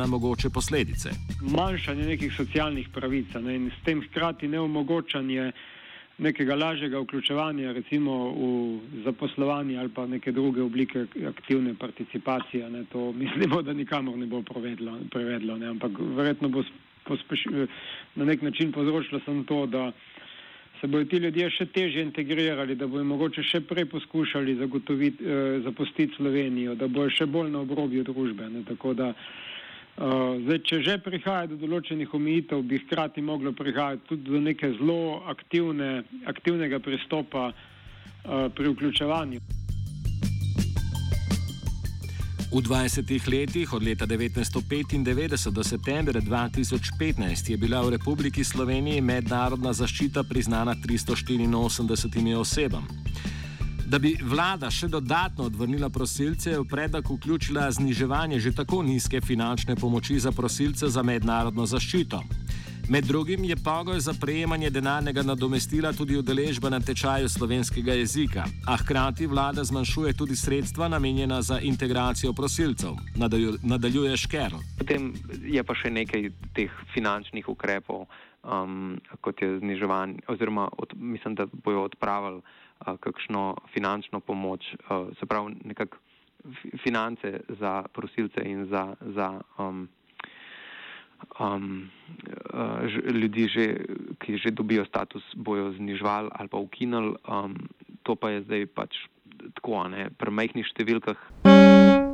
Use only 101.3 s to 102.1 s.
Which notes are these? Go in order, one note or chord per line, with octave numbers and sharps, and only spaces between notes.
G3 C#4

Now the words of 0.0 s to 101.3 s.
na mogoče posledice. Manjšanje nekih socialnih pravic ne, in s tem hkrati neomogočanje nekega lažjega vključevanja, recimo v zaposlovanje ali pa neke druge oblike aktivne participacije. Ne, to mislimo, da nikamor ne bo prevedlo, prevedlo ne, ampak verjetno bo na nek način povzročilo samo to, da se bodo ti ljudje še teže integrirali, da bodo mogoče še prej poskušali zagotoviti, eh, zapustiti Slovenijo, da bojo še bolj na obrobju družbe. Ne, tako da Uh, zdaj, če že prihaja do določenih omejitev, bi hkrati moglo prihajati tudi do neke zelo aktivne, aktivnega pristopa uh, pri vključevanju. V 20 letih, od leta 1995 do septembra 2015, je bila v Republiki Sloveniji mednarodna zaščita priznana 384 osebam. Da bi vlada še dodatno odvrnila prosilce, je v predlog vključila zniževanje že tako nizke finančne pomoči za prosilce za mednarodno zaščito. Med drugim je pogoj za prejemanje denarnega nadomestila tudi udeležba na tečaju slovenskega jezika, a hkrati vlada zmanjšuje tudi sredstva namenjena za integracijo prosilcev, nadaljuje Škerl. Potem je pa še nekaj teh finančnih ukrepov, um, kot je zniževanje, oziroma od, mislim, da bojo odpravili kakšno finančno pomoč, se pravi nekak finance za prosilce in za, za um, um, ljudi, že, ki že dobijo status, bojo znižvali ali pa ukinili. Um, to pa je zdaj pač tako, ne. pri majhnih številkah